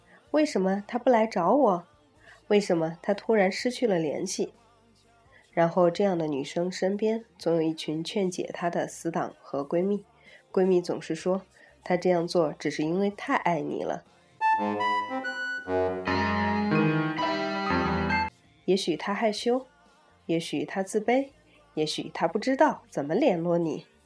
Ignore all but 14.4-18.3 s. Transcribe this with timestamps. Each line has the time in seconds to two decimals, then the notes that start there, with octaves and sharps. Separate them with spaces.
14.41 A5
14.58 G#2
14.80 B5
15.10 C4
15.24 F#6
15.66 F#2
16.07 F#2 G#3 D#5
16.71 D#3 E3 D#7
17.18 G3 D#4 E5 B5
17.66 F2 D#6
17.85 E2
18.10 A5 G6 C7